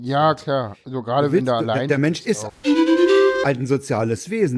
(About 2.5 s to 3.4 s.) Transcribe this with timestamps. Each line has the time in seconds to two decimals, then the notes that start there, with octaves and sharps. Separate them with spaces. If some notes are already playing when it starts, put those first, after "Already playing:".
2.64 D4 B4 C5
2.76 E4
2.86 E4 C5
2.97 F4
3.08 G4